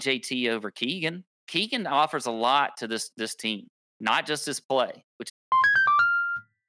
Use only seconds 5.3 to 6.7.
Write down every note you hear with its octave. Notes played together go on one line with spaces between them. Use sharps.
C6
G#6
G6
D6
F6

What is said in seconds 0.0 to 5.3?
JT over Keegan. Keegan offers a lot to this this team, not just his play, which